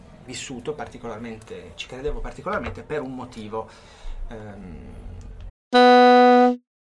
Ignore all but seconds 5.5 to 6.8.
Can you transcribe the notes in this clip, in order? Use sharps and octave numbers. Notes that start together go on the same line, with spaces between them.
B3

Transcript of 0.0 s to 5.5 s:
vissuto, particolarmente, ci credevo particolarmente per un motivo ehm,